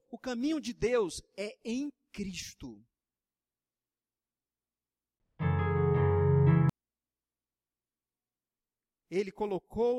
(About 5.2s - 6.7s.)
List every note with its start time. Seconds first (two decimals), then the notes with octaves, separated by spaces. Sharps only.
5.39 F#2 C#3 E3 G#3 A4
5.59 G#4
5.76 F#4
5.94 F#2 C#3 E3 G#3
6.46 C#3 E3 G#3 E4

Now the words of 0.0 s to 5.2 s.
O caminho de Deus é em Cristo.